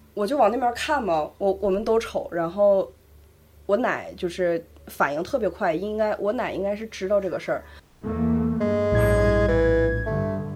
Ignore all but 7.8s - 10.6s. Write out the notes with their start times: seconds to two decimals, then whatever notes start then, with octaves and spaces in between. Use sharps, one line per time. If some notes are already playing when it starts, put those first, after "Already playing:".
8.03 E2 A3 A#3
8.61 G2 G#3
8.92 A#1 A2 G#6
9.48 E3
10.06 G2 D3 A3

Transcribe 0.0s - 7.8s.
我就往那边看嘛，我我们都瞅，然后我奶就是反应特别快，应该我奶应该是知道这个事儿，